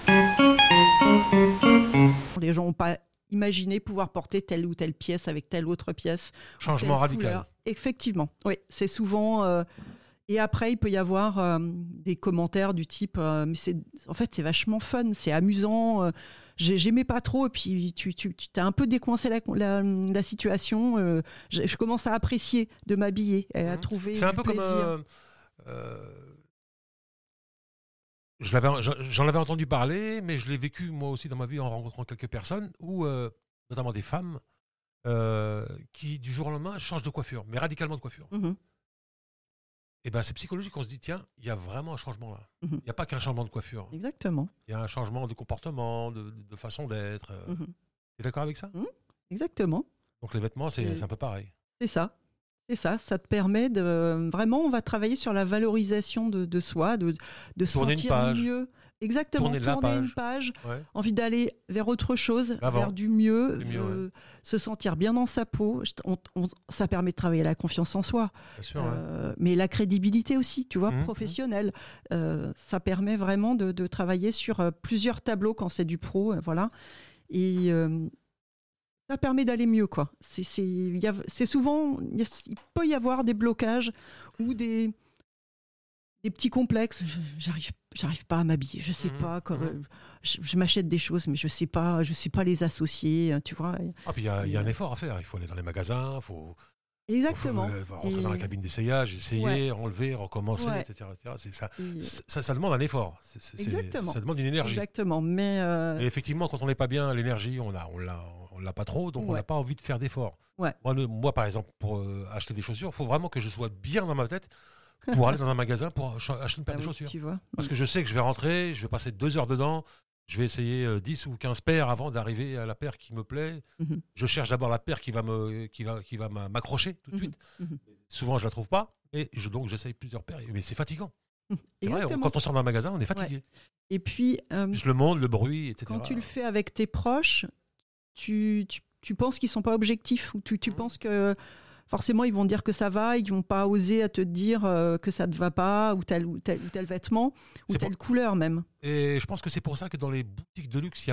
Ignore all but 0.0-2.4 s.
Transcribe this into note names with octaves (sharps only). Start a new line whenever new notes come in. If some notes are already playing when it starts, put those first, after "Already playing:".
G3 G#5
C#4
G#5
F3 A#5
G#3 C#4
G3
A#3 C#4
C#3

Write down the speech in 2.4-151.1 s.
Les gens n'ont pas imaginé pouvoir porter telle ou telle pièce avec telle autre pièce. Changement radical. Effectivement, oui, c'est souvent et après, il peut y avoir euh, des commentaires du type, euh, mais c'est, en fait, c'est vachement fun, c'est amusant. Euh, j'aimais pas trop, et puis tu, tu, t'as un peu décoincé la, la, la situation. Je, je, commence à apprécier de m'habiller à mmh. trouver. C'est un peu plaisir. comme. je l'avais, j'en avais entendu parler, mais je l'ai vécu moi aussi dans ma vie en rencontrant quelques personnes, ou notamment des femmes, qui du jour au lendemain changent de coiffure, mais radicalement de coiffure. Mmh et eh ben c'est psychologique. On se dit tiens, il y a vraiment un changement là. Mhm. Il n'y a pas qu'un changement de coiffure. Exactement. Il y a un changement de comportement, de, façon d'être. Euh. Mhm. Tu es d'accord avec ça? Mhm. Exactement. Donc les vêtements, c'est un peu pareil. C'est ça. C'est ça, ça te permet de vraiment, on va travailler sur la valorisation de, de soi, de, de sentir mieux. Exactement, tourner, tourner une page, envie d'aller vers autre chose, vers du mieux, euh, se sentir bien dans sa peau. ça permet de travailler la confiance en soi, sûr, euh, mais la crédibilité aussi, tu vois, mmh, mmh. professionnelle. Euh, ça permet vraiment de, de travailler sur plusieurs tableaux quand c'est du pro, voilà. Et ça permet d'aller mieux, quoi. C'est souvent, il peut y avoir des blocages ou des, des petits complexes. J'arrive, j'arrive pas à m'habiller. Je sais mmh, pas. Comme, mmh. je, m'achète des choses, mais je sais pas, je sais pas les associer. Tu vois. Ah, puis il y a, y a un effort à faire. Il faut aller dans les magasins, faut. Exactement. Rentrer dans la cabine d'essayage, essayer, enlever, recommencer, etc. etc. Ça, ça, ça, demande un effort. Exactement. Ça demande une énergie. Exactement. Mais euh... Et effectivement, quand on n'est pas bien, l'énergie, on l'a, on l'a, on l'a pas trop, donc on n'a pas envie de faire d'efforts. Moi, moi, par exemple, pour euh, acheter des chaussures, il faut vraiment que je sois bien dans ma tête pour aller dans un magasin pour acheter une paire ah de chaussures. Tu vois. Parce que je sais que je vais rentrer, je vais passer deux heures dedans, je vais essayer 10 euh, ou 15 paires avant d'arriver à la paire qui me plaît. Mhm. Je cherche d'abord la paire qui va me, qui va, qui va m'accrocher tout de mhm. suite. Mhm. Souvent, je la trouve pas, et je, donc j'essaye plusieurs paires. Mais c'est fatigant. C'est vrai, quand on sort d'un magasin, on est fatigué. Et puis, euh, le monde, le bruit, etc. Quand tu le fais avec tes proches, tu, tu, penses qu'ils sont pas objectifs ou tu, tu mmh. penses que forcément ils vont dire que ça va, ils vont pas oser à te dire euh, que ça ne va pas ou tel ou tel, ou tel vêtement ou telle couleur même. Et je pense que c'est pour ça que dans les boutiques de luxe, il n'y